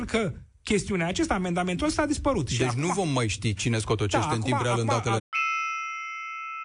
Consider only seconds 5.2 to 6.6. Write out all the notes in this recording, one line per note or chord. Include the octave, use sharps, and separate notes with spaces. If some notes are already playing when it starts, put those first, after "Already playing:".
E6 C7 C#7 D#7 E7